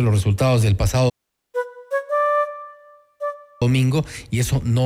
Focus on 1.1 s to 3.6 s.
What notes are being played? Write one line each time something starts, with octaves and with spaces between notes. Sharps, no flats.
B4
C#5
D5
D5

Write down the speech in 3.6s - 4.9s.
domingo y eso no